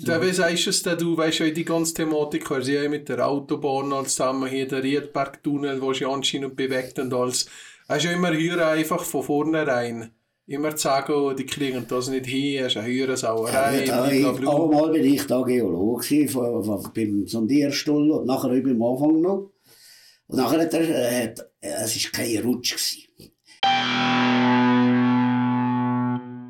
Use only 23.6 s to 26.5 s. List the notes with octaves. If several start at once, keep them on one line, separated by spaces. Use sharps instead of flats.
B2 G5